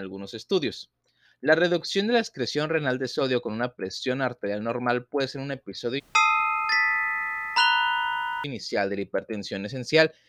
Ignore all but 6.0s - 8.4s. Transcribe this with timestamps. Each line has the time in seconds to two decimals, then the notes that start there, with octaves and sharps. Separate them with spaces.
6.15 A5 D#6 E6 C7 D#7
6.69 A6 B6
7.56 A#5 B5 F#6 F7 G7